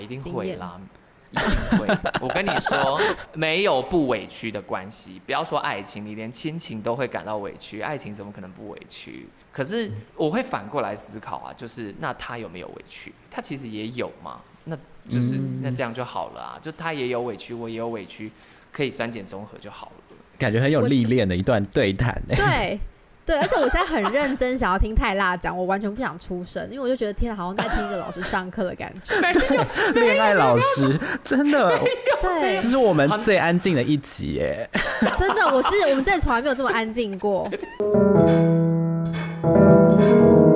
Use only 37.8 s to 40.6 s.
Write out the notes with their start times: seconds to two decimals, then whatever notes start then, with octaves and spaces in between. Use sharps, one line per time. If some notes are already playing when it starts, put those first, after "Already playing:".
Already playing: G#3
37.94 G3
38.15 E3
39.44 E3
39.55 G3
39.66 E3
39.87 G3
39.98 G#3
40.09 A#3
40.20 E3
40.30 D#3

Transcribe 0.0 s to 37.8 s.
一定会啦，一定会。我跟你说，没有不委屈的关系，不要说爱情，你连亲情都会感到委屈，爱情怎么可能不委屈？可是我会反过来思考啊，就是那他有没有委屈？他其实也有嘛，那就是、嗯、那这样就好了啊，就他也有委屈，我也有委屈，可以酸碱综合就好了。感觉很有历练的一段对谈呢。对，对，而且我现在很认真想要听泰辣讲，我完全不想出声，因为我就觉得天啊，好像在听一个老师上课的感觉。恋爱老师，真的，对，这是我们最安静的一集耶。真的，我自己我们真的从来没有这么安静过。